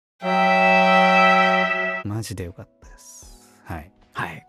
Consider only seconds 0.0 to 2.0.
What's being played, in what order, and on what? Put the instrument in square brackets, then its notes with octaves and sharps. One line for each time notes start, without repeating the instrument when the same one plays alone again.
[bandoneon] F#3 [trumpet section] G#3 E5 [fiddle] G5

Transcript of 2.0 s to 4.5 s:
マジで良かったです。はい。はい。